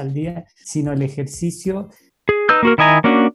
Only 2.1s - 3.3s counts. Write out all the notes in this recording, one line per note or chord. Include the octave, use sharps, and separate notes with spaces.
G#4
D#4 B4 E6 G6
A#3 F#4 A#4
D#3 E4 D#5 G#5 A#5
A#3 C#4 D4 F#4